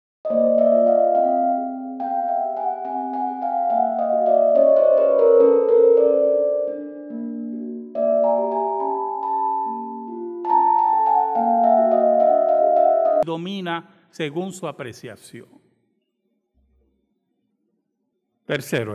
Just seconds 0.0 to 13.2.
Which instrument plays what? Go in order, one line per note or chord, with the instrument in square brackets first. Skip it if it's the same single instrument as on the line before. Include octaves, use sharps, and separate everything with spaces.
[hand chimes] D#5
A#3 C5 D5
D5 E5
F4
D#5 F5
C4 F5 G5
G#4
B3 F5 G5
E5 F#5
G4
F#5 G#5
C4 F#5 G#5
F#5 G#5
G#4
F5 G5
A#3 E5 F#5
D#5 F5
F#4
D5 E5
C#4 C#5 D#5
C5 D5
G#4 B4 C#5
A#4 C5
C#4 A4 B4
A#4 C5
A4
C5 D5
D4
D4
A#3
F#4
A#3 D5 E5
G#5 A#5
G4
G#5 A#5
C#4 A5 B5
G4 A5 B5
A#3
F4
A5
C#4 G#5 A#5
G5 A5
A4
F#5 G#5
A#3 F5 G5
E5 F#5
F#4
D#5 F5
D4 E5 F#5
D#5 F5
G#4
E5 F#5
D4 D#5 F5